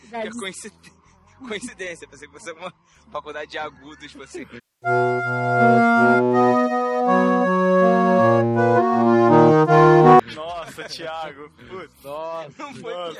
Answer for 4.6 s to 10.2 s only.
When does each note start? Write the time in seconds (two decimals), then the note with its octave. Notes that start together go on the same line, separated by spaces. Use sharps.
4.85 B2 F5
5.22 B2
5.59 A#3
5.96 B2
6.33 B3 D#5
6.70 B3
7.07 F#3 C#5
7.44 F#3
7.81 A#3
8.18 A#2
8.56 A#3 B4
8.75 F4
8.80 F#4
8.92 A#2
9.05 F4
9.29 D#3 D#4
9.67 D#3 F4
10.04 B3 F#4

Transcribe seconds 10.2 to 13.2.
nossa, Thiago. Putz, Nossa. Não foi Nossa.